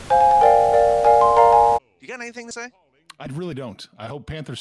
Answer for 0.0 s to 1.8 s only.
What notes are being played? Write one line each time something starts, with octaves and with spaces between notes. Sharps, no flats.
C5 F5 G#5
G#5
G#5
A#4 D5 F5 G5
A#4 D5 F5
A#4 D5 F5 G#5
C6
A#4 D5 F5 A#5
G#5